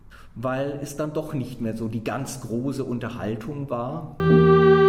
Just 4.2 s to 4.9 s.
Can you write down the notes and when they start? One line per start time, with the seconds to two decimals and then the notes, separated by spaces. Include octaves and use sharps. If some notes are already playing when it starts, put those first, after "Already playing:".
Already playing: E2 G4
4.30 A#3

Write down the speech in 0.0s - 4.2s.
weil es dann doch nicht mehr so die ganz große Unterhaltung war.